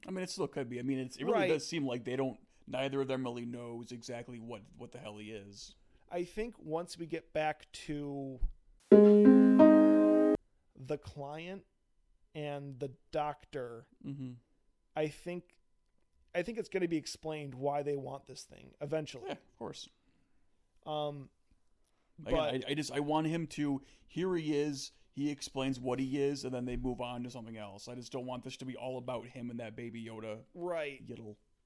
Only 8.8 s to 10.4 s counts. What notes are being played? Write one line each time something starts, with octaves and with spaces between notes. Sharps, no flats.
G#3
C4
D#4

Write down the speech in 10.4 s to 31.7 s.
the client and the doctor, Mm-hmm. I think I think it's going to be explained why they want this thing eventually. Yeah, of course. Um, Again, but I, I just I want him to here he is. He explains what he is, and then they move on to something else. I just don't want this to be all about him and that baby Yoda right, Yiddle.